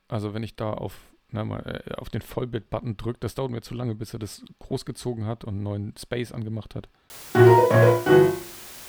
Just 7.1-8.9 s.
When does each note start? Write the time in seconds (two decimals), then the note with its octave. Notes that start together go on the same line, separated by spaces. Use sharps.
7.35 A#1 A#2 F#4
7.47 A#4
7.58 B4
7.70 A#1 A#2 C#5
7.82 B4
8.06 G1 E3 F#4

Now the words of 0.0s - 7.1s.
Also wenn ich da auf, na mal, äh, auf den Vollbild-Button drücke, das dauert mir zu lange, bis er das großgezogen hat und einen neuen Space angemacht hat.